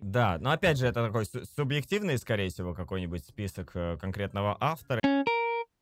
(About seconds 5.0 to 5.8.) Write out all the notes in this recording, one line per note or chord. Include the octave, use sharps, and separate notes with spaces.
C#4
A#4